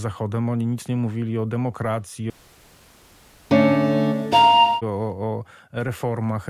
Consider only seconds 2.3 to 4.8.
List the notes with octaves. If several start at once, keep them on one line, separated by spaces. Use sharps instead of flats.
D3 A3 C#4
F5 A#5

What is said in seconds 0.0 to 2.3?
Zachodem, oni nic nie mówili o demokracji,